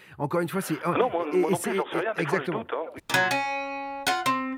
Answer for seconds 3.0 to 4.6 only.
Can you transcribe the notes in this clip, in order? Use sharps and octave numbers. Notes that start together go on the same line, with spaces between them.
A#2 F#3
C#4
F4 F#5
C4